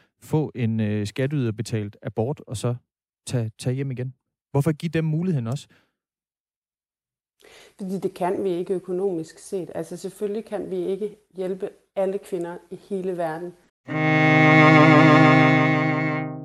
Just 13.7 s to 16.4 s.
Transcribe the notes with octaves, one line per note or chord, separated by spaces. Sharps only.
C3 D#3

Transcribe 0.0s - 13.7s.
få en øh, skatteyderbetalt abort, og så tage, tage hjem igen. Hvorfor give dem muligheden også? Fordi det kan vi ikke økonomisk set. Altså selvfølgelig kan vi ikke hjælpe alle kvinder i hele verden,